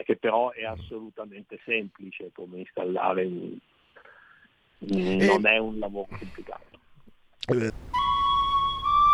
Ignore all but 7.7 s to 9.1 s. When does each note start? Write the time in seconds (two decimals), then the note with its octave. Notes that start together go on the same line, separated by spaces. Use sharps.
7.93 B5
7.98 C#6
8.84 D6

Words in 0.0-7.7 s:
che però è assolutamente semplice come installare, un, non è un lavoro complicato.